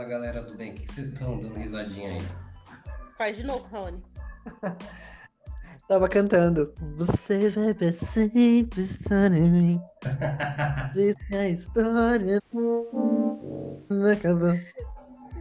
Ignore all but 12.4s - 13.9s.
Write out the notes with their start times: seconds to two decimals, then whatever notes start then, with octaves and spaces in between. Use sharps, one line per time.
12.54 A#3
12.93 A3 A#3 C4 D4
13.41 F#1 B1